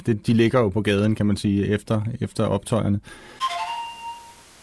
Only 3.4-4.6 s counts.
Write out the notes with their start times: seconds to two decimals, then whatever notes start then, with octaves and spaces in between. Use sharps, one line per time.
3.41 C6
3.49 F5
3.58 A5
3.66 A#5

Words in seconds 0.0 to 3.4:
Det, de ligger jo på gaden, kan man sige, efter, efter optøjerne.